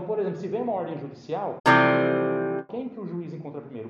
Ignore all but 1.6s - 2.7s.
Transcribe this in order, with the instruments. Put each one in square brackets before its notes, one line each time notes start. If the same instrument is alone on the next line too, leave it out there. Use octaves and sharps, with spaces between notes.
[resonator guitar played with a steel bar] C3 E3 F3 G3 A3 C4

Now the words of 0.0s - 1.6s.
por exemplo, se vem uma ordem judicial,